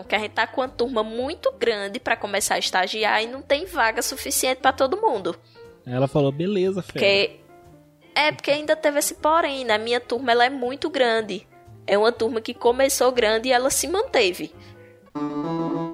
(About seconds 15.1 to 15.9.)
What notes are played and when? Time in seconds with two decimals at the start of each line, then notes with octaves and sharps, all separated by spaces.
15.15 D3
15.29 D3
15.43 E3
15.58 E3
15.68 D3
15.73 E3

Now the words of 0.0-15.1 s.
Que a gente tá com uma turma muito grande para começar a estagiar e não tem vaga suficiente para todo mundo. Ela falou: beleza, fé. Porque... É, porque ainda teve esse porém, né? Minha turma ela é muito grande. É uma turma que começou grande e ela se manteve.